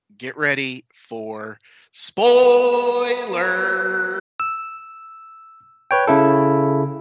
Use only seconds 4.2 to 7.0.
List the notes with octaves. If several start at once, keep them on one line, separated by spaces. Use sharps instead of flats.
E6
B4 C#5 G5
C#3 E4 A4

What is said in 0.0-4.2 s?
get ready for spoilers.